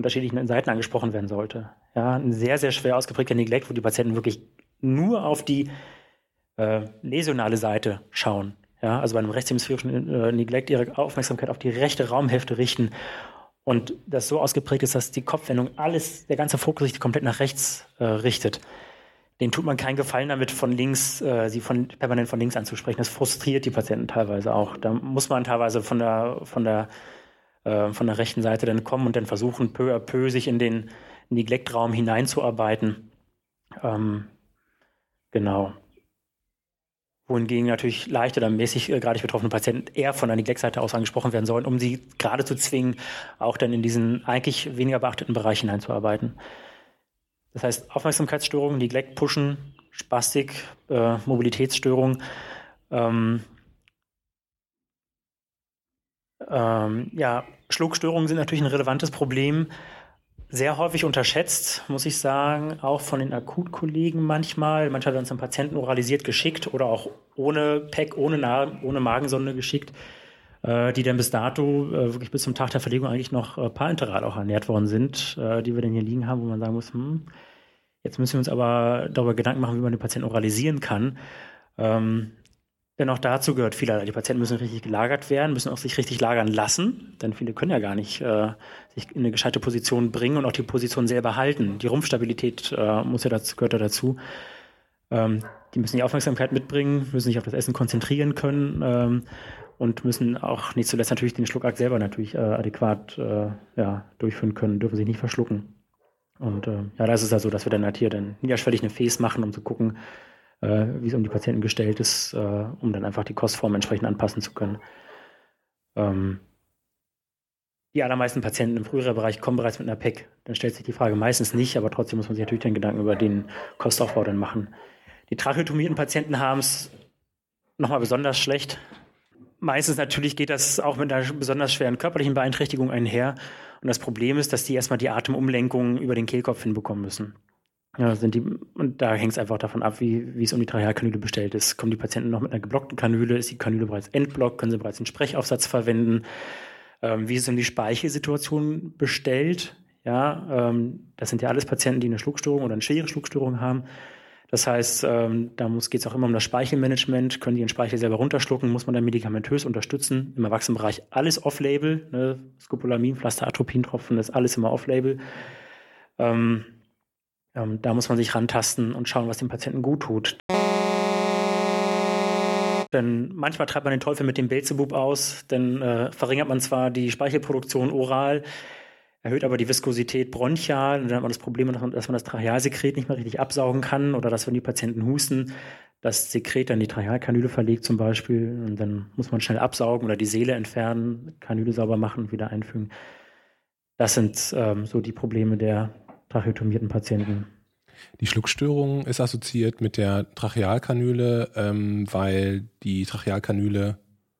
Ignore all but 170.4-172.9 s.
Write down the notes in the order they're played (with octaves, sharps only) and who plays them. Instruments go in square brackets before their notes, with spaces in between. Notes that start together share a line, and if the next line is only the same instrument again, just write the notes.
[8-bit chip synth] F#3 G#3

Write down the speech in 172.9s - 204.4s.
Denn manchmal treibt man den Teufel mit dem Belzebub aus, dann äh, verringert man zwar die Speichelproduktion oral, erhöht aber die Viskosität bronchial und dann hat man das Problem, dass man, das Trachealsekret nicht mehr richtig absaugen kann oder dass wenn die Patienten husten, das Sekret an die Trachealkanüle verlegt zum Beispiel und dann muss man schnell absaugen oder die Seele entfernen, Kanüle sauber machen und wieder einfügen. Das sind ähm, so die Probleme der tracheotomierten Patienten. Die Schluckstörung ist assoziiert mit der Trachealkanüle, ähm, weil die Trachealkanüle